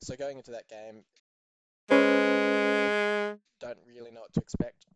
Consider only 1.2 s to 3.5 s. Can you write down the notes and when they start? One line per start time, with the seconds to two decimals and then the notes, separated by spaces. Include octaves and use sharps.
1.91 G#3 C#4 B4 C5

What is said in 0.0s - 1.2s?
so going into that game,